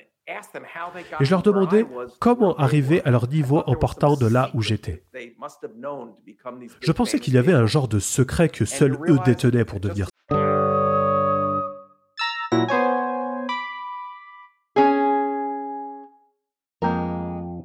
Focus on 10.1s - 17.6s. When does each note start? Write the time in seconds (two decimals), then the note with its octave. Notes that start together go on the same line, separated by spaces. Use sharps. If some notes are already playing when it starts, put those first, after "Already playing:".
10.31 G2 D3 C#5 D#6
12.17 A#5 E6 A6
12.52 A#2 F#3 E4 A#6
12.68 B3 C5 C#5 G#5
13.49 B5 D6
14.76 C#4 G#4
16.82 F2 G#3 A#3 A#4 G5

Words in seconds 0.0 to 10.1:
Et je leur demandais comment arriver à leur niveau en partant de là où j'étais. Je pensais qu'il y avait un genre de secret que seuls eux détenaient pour devenir